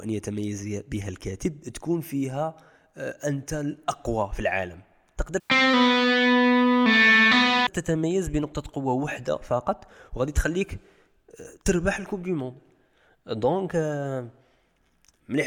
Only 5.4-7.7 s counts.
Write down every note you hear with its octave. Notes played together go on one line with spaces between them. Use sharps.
C4
B3
A3
B3